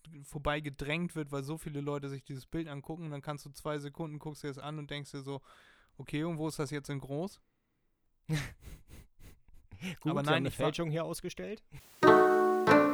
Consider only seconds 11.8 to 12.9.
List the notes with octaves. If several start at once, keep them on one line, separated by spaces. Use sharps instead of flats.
A3 D#4 F#4
A3 C4 D4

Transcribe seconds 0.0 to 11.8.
vorbeigedrängt wird, weil so viele Leute sich dieses Bild angucken. Dann kannst du zwei Sekunden, guckst dir das an und denkst dir so, okay, und wo ist das jetzt in groß? Gut, aber nein, eine ich war- Fälschung hier ausgestellt.